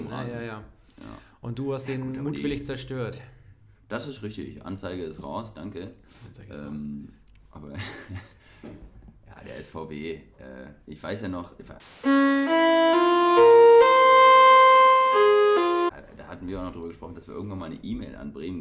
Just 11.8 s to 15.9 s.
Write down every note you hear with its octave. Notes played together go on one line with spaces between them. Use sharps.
C#4
E4
F4
A#4
C5
G#4
F4